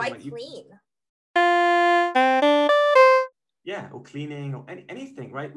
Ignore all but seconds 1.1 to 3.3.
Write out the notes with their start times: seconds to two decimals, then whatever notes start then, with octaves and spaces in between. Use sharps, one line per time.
1.36 F4
2.16 C4
2.42 D4
2.69 D5
2.96 C5